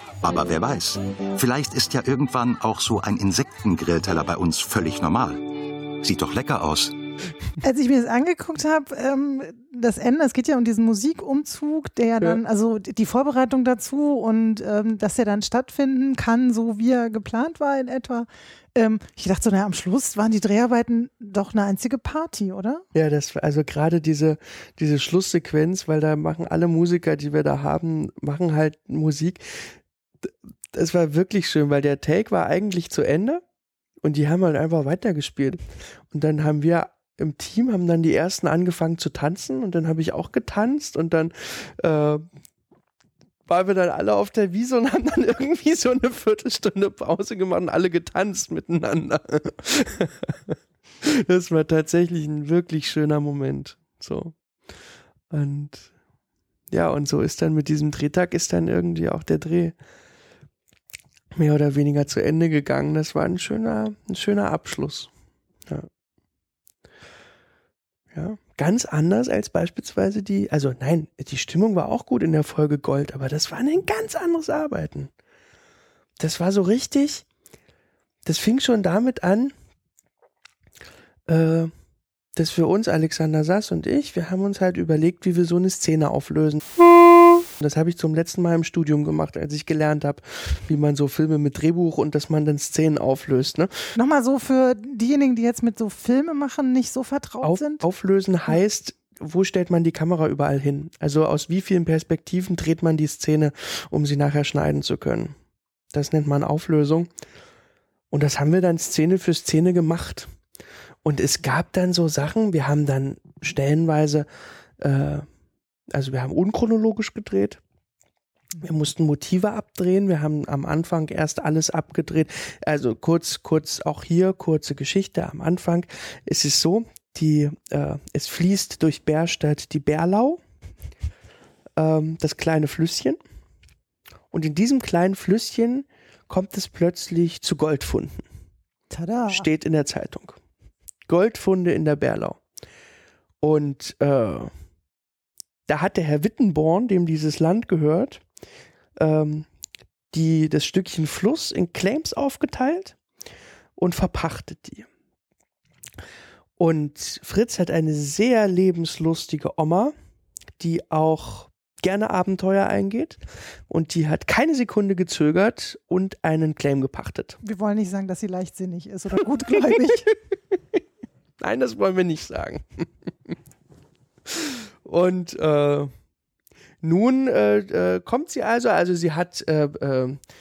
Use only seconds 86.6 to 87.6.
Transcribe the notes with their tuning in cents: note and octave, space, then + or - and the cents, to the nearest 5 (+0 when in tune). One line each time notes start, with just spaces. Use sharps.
F4 -25